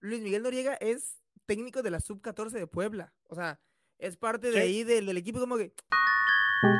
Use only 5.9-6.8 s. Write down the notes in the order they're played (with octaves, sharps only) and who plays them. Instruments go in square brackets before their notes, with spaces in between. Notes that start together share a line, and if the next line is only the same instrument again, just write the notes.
[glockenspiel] C#6 F#6 A#6 [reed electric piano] D#6
[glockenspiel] A6
G#6 A6 G7
[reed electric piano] B2 G#3 G4